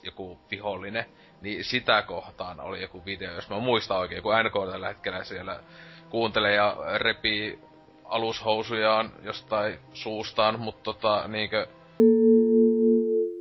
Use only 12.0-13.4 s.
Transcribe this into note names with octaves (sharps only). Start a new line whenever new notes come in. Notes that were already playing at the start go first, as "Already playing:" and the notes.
Already playing: A#3 A4
F4
F4